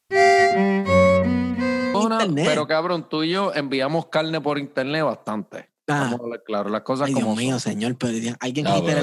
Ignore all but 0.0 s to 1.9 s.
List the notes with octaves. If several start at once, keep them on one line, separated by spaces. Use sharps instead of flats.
G4 F5
G3
F#2 C#5
B3
B3 C5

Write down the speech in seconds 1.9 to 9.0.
en una- internet. pero cabrón, tú y yo enviamos carne por internet bastante. Ah. Vamos a hablar claro, las cosas Ay, como Dios mío, señor, pero alguien No, pero